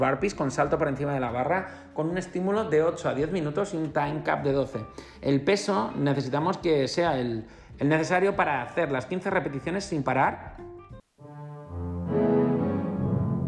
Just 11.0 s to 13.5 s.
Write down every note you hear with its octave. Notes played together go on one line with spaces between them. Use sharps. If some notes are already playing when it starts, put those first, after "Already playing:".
D3
F2
C#3 E3 F3 G#3 A3 B3
E2 G2 F3 G3 C#4
F1 C#2 F#2 A2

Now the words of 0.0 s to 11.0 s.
burpees con salto por encima de la barra, con un estímulo de 8 a 10 minutos y un time cap de 12. El peso necesitamos que sea el, el necesario para hacer las 15 repeticiones sin parar